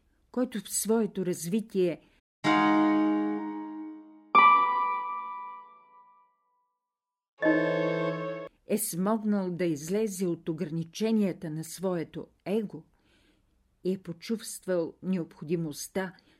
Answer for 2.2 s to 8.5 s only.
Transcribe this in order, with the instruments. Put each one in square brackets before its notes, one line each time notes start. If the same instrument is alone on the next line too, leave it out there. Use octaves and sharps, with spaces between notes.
[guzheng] G#3 D#4 F#4 F5 F#5
[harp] B5 D6
[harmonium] E3 A4 C5 [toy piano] D#4 D#5 [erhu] C#5